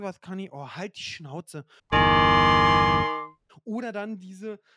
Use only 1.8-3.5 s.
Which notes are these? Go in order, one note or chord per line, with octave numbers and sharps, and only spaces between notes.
G1 E2 D#3 G#5 C6 D6